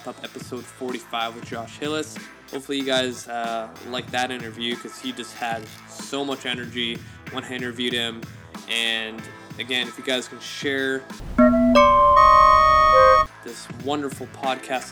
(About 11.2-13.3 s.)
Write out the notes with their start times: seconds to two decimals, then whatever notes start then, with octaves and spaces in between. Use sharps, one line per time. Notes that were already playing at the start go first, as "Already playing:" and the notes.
11.38 B3 D#5
11.52 E5
11.75 D5 C6 D6 C#7
12.16 D#5 C#6
12.93 C5